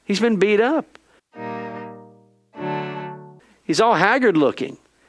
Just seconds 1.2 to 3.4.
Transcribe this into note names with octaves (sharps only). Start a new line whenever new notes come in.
A#2 G3 A#3 D#4
D3 F#3 A3 D4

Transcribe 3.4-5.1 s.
He's all haggard looking.